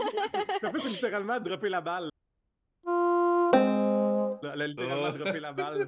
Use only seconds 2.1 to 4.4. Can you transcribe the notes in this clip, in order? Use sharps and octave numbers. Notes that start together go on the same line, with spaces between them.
F4
G#3 C4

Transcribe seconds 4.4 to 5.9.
là. Elle a littéralement Oh. droppé la balle.